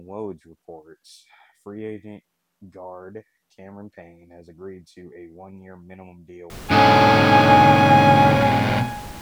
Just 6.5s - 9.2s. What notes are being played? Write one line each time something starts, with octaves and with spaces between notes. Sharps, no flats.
G#2 B2 D3 C#4 D#4 A4 G#5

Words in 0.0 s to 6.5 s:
Woj reports free agent guard Cameron Payne has agreed to a one-year minimum deal